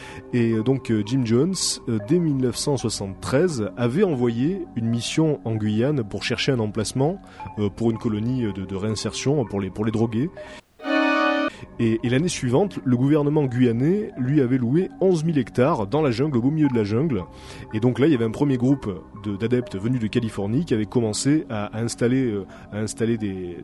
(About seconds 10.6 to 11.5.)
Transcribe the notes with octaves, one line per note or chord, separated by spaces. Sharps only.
C#4 D#4 D5 D#5 F#5